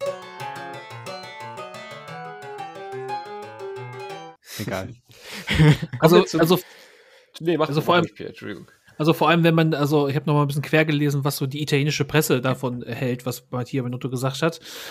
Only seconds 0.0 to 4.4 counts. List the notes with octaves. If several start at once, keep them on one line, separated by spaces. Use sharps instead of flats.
C#5
F#3 C5
A3
C#3
F3
A3
A#2
F#3 D5
A3
A#2
F#3 D#5
A3
D3
E3 F#5
G#3
C#3
E3 G5
G3
C3
F3 G#5
G#3
A2
G3
B2
G3
G#5
E3 G5